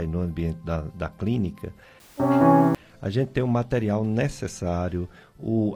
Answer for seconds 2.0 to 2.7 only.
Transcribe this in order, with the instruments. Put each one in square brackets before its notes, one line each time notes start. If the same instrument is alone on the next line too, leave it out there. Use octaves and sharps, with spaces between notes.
[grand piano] C3 [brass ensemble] C#4
[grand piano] E3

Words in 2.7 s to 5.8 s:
a gente tem o material necessário, o,